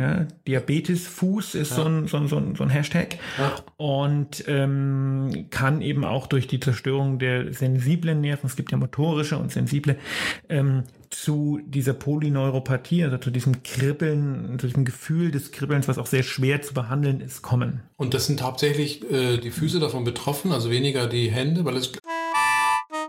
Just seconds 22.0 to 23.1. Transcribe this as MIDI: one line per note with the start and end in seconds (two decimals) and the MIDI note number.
22.07 22.32 64
22.34 22.77 81
22.34 22.77 83
22.34 22.77 86
22.93 23.03 63